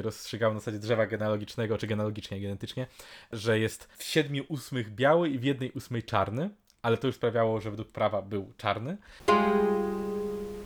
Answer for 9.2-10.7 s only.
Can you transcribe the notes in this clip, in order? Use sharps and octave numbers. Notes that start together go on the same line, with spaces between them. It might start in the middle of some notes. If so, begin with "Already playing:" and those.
G3 G#3 F4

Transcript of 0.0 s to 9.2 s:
rozstrzygało na zasadzie drzewa genealogicznego, czy genealogicznie, genetycznie, że jest w siedmiu ósmych biały i w jednej ósmej czarny, ale to już sprawiało, że według prawa był czarny.